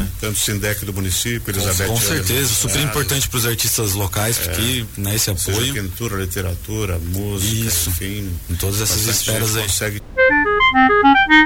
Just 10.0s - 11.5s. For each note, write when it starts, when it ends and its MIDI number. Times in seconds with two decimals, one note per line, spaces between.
10.18 10.28 72
10.30 10.40 62
10.45 10.59 68
10.60 10.69 84
10.74 10.88 60
10.89 11.01 68
11.03 11.15 61
11.15 11.23 79
11.28 11.42 63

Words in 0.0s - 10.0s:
né? Tanto o Sindec do município, Elizabeth. Com certeza, Ana, super né? importante para os artistas locais, porque né, esse Seja apoio. pintura, literatura, música, Isso. enfim. Em todas essas esferas aí. consegue